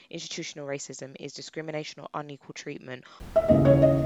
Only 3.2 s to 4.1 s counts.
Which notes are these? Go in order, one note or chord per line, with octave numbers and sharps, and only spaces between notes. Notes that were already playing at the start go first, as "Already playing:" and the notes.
E5
D#2 C#3 E3 D#5
C#5
D#5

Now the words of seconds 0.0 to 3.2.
Institutional racism is discrimination or unequal treatment